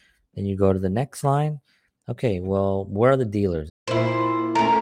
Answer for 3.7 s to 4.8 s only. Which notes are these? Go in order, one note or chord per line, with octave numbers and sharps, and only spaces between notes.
A#2 E4 C5
A3 C#4 A#4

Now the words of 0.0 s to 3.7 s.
Then you go to the next line. Okay, well, where are the dealers?